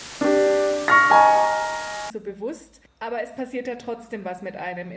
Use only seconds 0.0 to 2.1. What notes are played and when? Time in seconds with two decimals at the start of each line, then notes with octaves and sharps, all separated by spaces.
0.21 D4 G4
0.88 C#6 F6 A#6
1.10 D#5 G#5 A#5